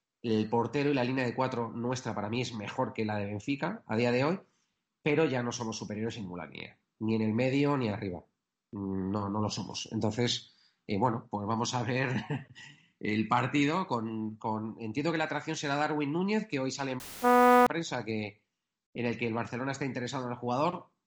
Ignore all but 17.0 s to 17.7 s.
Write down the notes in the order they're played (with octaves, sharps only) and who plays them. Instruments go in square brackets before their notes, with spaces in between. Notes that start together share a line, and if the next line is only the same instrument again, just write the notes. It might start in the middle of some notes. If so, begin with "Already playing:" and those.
[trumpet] B3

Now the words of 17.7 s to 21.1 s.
prensa que en el que el Barcelona está interesado en el jugador.